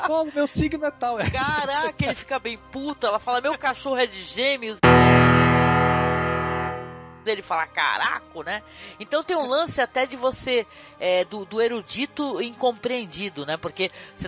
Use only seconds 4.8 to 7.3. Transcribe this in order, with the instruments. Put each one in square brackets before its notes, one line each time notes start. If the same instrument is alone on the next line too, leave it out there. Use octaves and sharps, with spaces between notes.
[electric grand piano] E2 B2